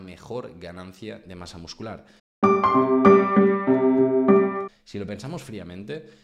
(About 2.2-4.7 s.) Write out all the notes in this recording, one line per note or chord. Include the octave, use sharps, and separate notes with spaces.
G3 D6
C6
C3
G3 D6
G3
C3
C3
G3 D6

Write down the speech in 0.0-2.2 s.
mejor ganancia de masa muscular.